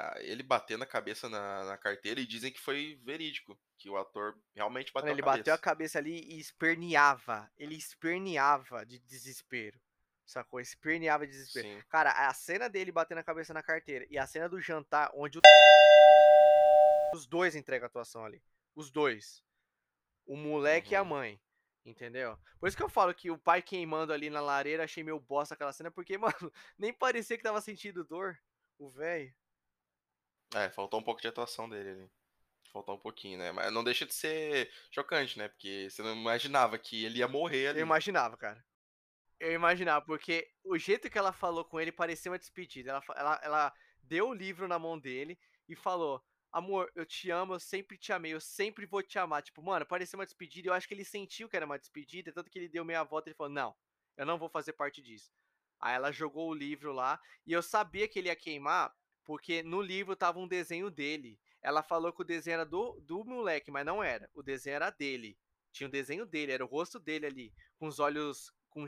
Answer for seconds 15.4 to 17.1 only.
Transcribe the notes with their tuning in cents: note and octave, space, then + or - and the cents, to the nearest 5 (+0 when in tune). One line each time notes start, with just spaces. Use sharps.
D5 +35 F#5 +35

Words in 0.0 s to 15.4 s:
Ele batendo a cabeça na, na, carteira e dizem que foi verídico. Que o ator realmente bateu ele a cabeça. Ele bateu a cabeça ali e esperneava. Ele esperneava de desespero. Sacou? Esperneava de desespero. Sim. Cara, a cena dele batendo a cabeça na carteira e a cena do jantar, onde